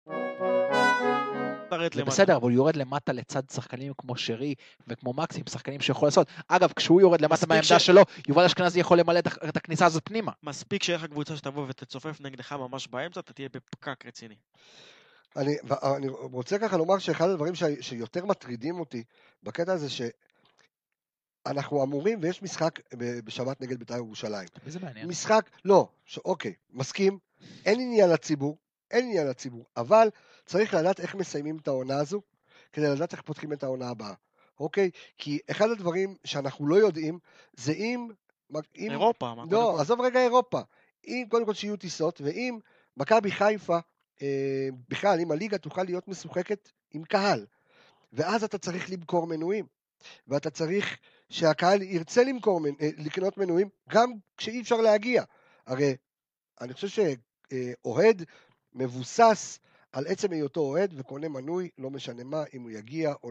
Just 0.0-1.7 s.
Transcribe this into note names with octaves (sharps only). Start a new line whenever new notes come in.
D#3 F#3 B3 C#5
B2 F#3 B3 C#5
C#3 G#3 B3 B4
C#3 B3 G#4
C#3 G#3 B3 D#4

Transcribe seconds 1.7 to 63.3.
לרדת למטה. בסדר, אבל הוא יורד למטה לצד שחקנים כמו שרי וכמו מקסים, שחקנים שיכול לעשות. אגב, כשהוא יורד למטה מהעמדה ש... שלו, יובל אשכנזי יכול למלא את הכניסה הזאת פנימה. מספיק שיהיה לך קבוצה שתבוא ותצופף נגדך ממש באמצע, אתה תהיה בפקק רציני. אני, אני רוצה ככה לומר שאחד הדברים ש, שיותר מטרידים אותי בקטע הזה, ש... אנחנו אמורים, ויש משחק ב- בשבת נגד בית"ר ירושלים. זה מעניין? משחק, לא, ש... אוקיי, מסכים, אין עניין לציבור, אין עניין לציבור, אבל צריך לדעת איך מסיימים את העונה הזו, כדי לדעת איך פותחים את העונה הבאה, אוקיי? כי אחד הדברים שאנחנו לא יודעים, זה אם... אם אירופה, מה לא, כל? עזוב רגע אירופה. אם, קודם כל שיהיו טיסות, ואם מכבי חיפה, אה, בכלל, אם הליגה תוכל להיות משוחקת עם קהל, ואז אתה צריך למכור מנויים, ואתה צריך שהקהל ירצה למכור, אה, לקנות מנויים, גם כשאי אפשר להגיע. הרי אני חושב שאוהד מבוסס על עצם היותו אוהד וקונה מנוי, לא משנה מה, אם הוא יגיע או